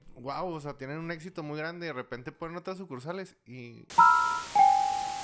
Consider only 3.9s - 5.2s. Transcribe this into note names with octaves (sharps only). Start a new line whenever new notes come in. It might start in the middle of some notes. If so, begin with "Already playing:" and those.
A#5 B5 E6 F6
G5 G#5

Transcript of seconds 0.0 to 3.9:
wow, o sea, tienen un éxito muy grande y de repente ponen otras sucursales y,